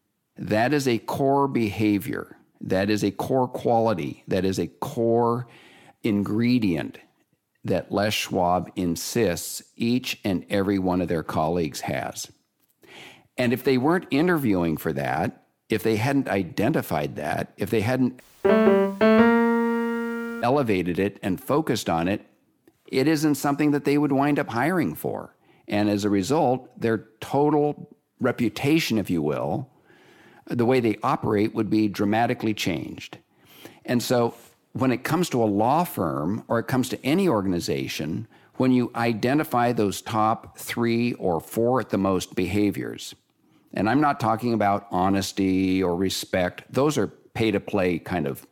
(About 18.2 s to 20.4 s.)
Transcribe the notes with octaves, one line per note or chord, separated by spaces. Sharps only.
G3
A3
G3
A3
A#3